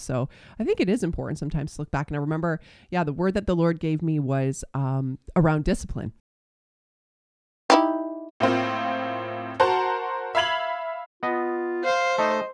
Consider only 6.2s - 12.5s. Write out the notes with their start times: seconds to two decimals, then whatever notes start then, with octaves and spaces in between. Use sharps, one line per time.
7.70 D#4 E4 G4
8.40 A2 A#3 C4 F4
9.60 F#4 A#4 C5 F#5 A5 A#5
10.35 E5 F5 B5 G#6 F7 F#7
11.23 B3 F4 D#5
11.85 C5 F5
12.18 A3 D#4 D#5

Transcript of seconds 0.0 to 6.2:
So I think it is important sometimes to look back. And I remember, yeah, the word that the Lord gave me was um, around discipline.